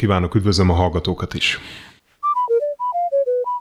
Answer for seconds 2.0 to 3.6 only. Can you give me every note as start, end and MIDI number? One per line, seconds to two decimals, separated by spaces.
2.23 2.32 86
2.35 2.47 83
2.49 2.60 70
2.61 2.72 74
2.79 2.94 83
2.94 3.07 77
3.12 3.22 73
3.26 3.45 71
3.45 3.57 83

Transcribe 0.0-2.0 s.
kívánok, üdvözlöm a hallgatókat is!